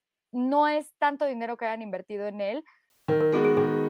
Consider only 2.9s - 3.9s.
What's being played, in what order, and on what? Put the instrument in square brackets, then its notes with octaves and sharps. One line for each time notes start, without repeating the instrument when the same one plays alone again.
[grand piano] D#3 [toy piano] A#4
[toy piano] A#4
[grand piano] G#3 B3 F#4 [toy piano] G#4
[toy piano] G#4
[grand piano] D#3 [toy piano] G#4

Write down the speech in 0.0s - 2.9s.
no es tanto dinero que hayan invertido en él,